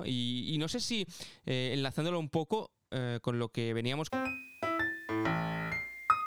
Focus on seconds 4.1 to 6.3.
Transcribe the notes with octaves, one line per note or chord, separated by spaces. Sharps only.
C4
D#7
E4
A6
A2
A1
C7
D#6